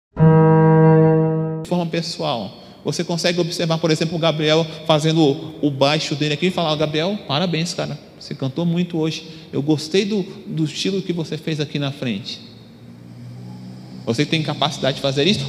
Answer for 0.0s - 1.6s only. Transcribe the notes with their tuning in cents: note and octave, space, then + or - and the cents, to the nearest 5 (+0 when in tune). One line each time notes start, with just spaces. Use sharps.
D#3 +40 G#3 +0